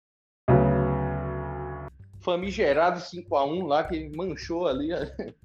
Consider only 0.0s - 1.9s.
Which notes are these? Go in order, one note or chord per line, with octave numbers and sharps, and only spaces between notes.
D2 C#3 F#3 B3